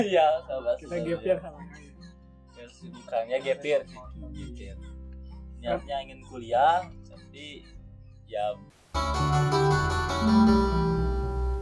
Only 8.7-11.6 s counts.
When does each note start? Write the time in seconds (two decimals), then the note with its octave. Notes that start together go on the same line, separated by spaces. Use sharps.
8.94 D2 C#4 E4
9.14 D4 F#4
9.20 D3
9.33 D4 F#4
9.46 D3
9.52 E4 G4
9.71 E1 D4 F#4
9.90 D4 F#4
9.96 E1
10.09 C#4 E4
10.21 A3
10.28 G3
10.47 B1 G3
10.72 E3
10.97 B1
11.23 B1